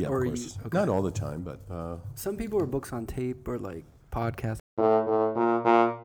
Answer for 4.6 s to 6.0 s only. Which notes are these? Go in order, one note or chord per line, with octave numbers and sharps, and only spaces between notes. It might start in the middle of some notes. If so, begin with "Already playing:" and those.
A2
A2
A#2
A#2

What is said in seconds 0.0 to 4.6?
yeah, or of course. You, okay. Not all the time, but uh, Some people are books on tape or like podcast